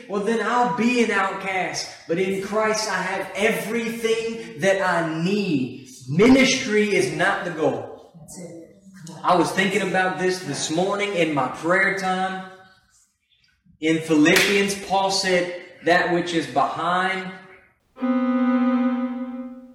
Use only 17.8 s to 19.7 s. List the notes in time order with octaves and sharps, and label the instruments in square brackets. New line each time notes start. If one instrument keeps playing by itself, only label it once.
[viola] B3 C4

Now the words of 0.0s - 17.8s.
Well, then I'll be an outcast. But in Christ, I have everything that I need. Ministry is not the goal. That's it. I was thinking about this this morning in my prayer time. In Philippians, Paul said, That which is behind,